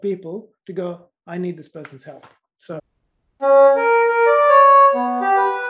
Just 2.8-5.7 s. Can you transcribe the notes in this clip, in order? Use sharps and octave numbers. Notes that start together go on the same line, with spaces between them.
C#4
A#4
A#4
D5
C#5
B3
G4
B4